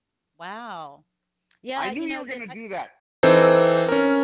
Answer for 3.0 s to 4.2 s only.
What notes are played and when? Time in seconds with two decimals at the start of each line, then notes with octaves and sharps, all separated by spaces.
3.23 E3 C4 D#4 A4 C5
3.88 C#4 A#4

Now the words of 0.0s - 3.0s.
Wow. Yeah, I knew you, know, were going to do that.